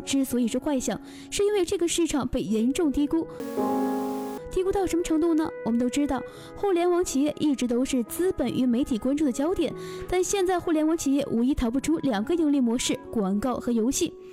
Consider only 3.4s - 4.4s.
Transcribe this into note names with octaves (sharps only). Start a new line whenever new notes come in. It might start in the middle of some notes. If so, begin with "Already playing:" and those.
Already playing: A#3 C#4
G#3 C4